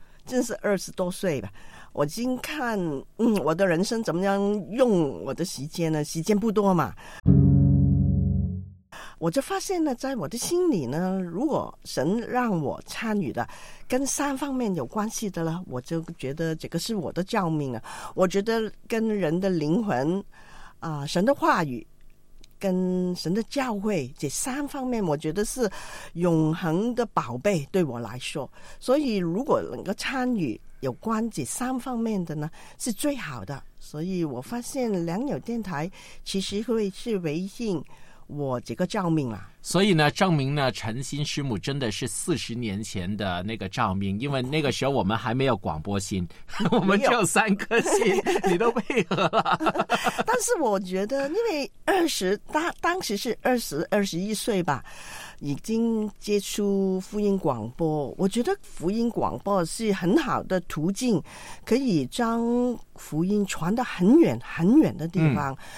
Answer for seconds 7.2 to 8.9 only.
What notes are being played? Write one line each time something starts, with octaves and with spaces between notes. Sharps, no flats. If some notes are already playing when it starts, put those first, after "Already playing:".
C#2 F#2 C#3 G3